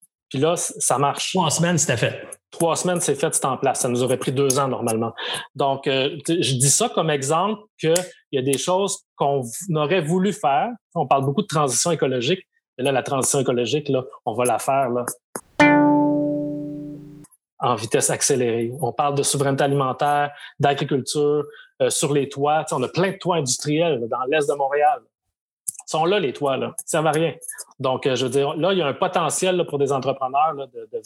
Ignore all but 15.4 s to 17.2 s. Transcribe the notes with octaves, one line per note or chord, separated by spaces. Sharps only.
D3 F3 G3 D4